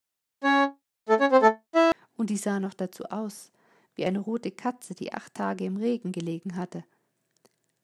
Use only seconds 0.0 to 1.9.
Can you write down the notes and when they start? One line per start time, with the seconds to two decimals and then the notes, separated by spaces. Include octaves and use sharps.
0.44 C#4 C#5
1.09 A3 A4
1.20 C#4 C#5
1.32 C4 C5
1.42 A3 A4
1.75 E4 E5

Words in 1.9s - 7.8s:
und die sah noch dazu aus, wie eine rote Katze, die acht Tage im Regen gelegen hatte.